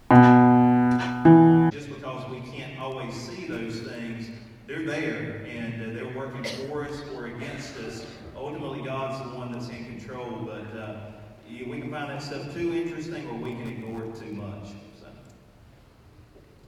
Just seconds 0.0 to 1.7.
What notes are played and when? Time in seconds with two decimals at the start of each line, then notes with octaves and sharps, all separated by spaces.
0.11 B2
1.25 E3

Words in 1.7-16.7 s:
just because we can't always see those things. They're there, and uh, they're working for us or against us. Ultimately, God's the one that's in control, but uh, we can find that stuff too interesting, or we can ignore it too much. So.